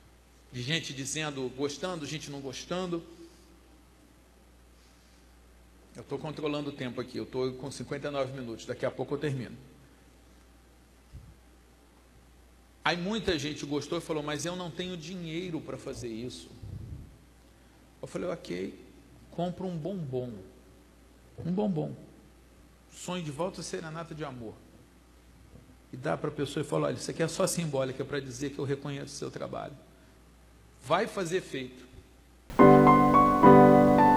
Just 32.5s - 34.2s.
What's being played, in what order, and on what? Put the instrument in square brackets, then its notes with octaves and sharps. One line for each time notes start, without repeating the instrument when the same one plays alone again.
[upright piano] D3 G3 B3 C6
C6
C#6
D3 G3 B3 B5
A5